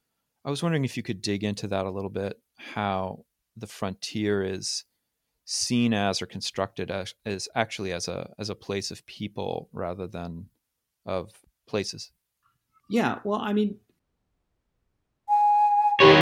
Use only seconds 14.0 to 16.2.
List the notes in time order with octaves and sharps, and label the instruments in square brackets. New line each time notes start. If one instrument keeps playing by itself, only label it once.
[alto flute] G#5
[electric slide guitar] D#3 B4 C#5 [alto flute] G4